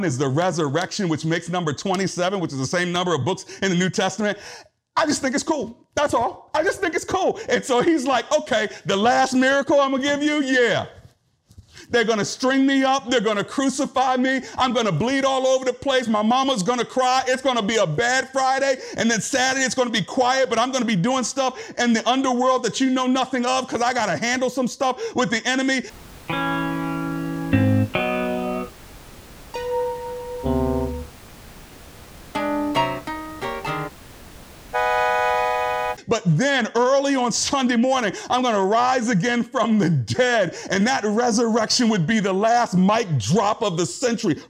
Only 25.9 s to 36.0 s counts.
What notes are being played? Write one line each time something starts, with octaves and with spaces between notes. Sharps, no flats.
E3 C#4
G#2 C4
F#3 B3 D#5
B4 A#5
D2 C3 B3
G#3 D4
C3 F#3 C5 E5 A#5
D#4
A#3 G4 A#4 C#5
D3 D#3 G#4 A5
B4 D#5 F#5 G#5